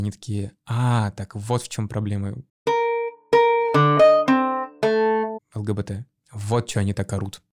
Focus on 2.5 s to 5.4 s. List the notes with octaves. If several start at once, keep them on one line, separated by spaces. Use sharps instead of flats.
A#4
A#4
D3
D#5
C4
A3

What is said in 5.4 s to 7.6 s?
ЛГБТ. Вот что они так орут.